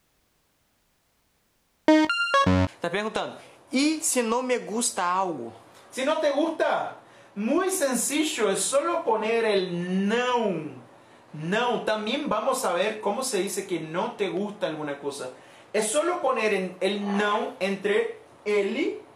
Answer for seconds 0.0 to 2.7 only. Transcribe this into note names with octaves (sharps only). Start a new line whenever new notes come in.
D#4
F6
F6
C#5
F#2